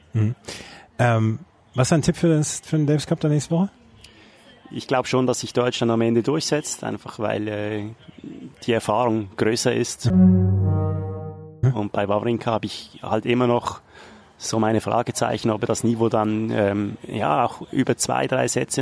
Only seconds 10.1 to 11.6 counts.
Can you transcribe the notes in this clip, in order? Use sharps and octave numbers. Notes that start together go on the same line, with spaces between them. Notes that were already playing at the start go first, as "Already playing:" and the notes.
Already playing: G2 F#3
D#3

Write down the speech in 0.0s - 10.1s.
Mhm. Ähm, was ist ein Tipp für, das, für den Davis Cup der nächste Woche? ich glaube schon, dass sich Deutschland am Ende durchsetzt, einfach weil äh, die Erfahrung größer ist.